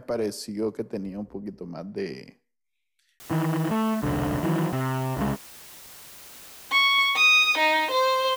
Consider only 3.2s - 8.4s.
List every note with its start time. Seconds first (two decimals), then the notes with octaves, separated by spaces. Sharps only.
3.31 D#3 E3
3.71 A3
4.03 E1 C2 D3
4.43 D#3 E3 F#3
4.73 C3
5.17 C2 C#3 G#3
6.72 C#6
7.16 D#6
7.58 D#4
7.91 C5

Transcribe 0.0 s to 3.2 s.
pareció que tenía un poquito más de